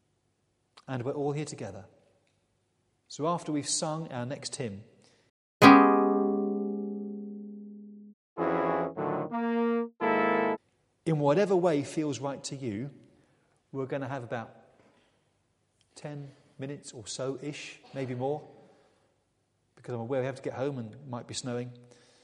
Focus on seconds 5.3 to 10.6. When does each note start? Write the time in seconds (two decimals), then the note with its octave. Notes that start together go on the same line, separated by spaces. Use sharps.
5.62 G#3 B3 C#4 G4
8.38 F2 E3 C#4 E4 F#4 G#4
8.97 A2 D3 D#3 F3 F#3
9.32 A#3
10.02 G#1 G#3 A#3 E4 A4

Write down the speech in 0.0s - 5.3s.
and we're all here together. So after we've sung our next hymn,